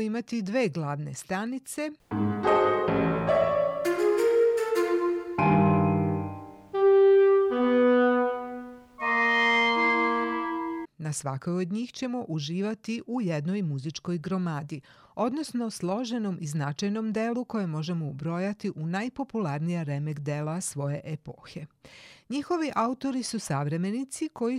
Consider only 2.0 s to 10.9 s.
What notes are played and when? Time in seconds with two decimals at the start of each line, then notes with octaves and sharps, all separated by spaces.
2.11 G#2
2.43 F#4 G#4 A4 C5 D#5
2.88 A1
3.27 C#5 D5 E5
3.85 F4
3.99 G#4
4.18 A#4
4.57 A4
4.75 F4
5.38 G2 D#3 G#5 C6 D7 D#7
6.73 G4
7.51 B3
9.01 A#3 D#5 C6
9.77 E4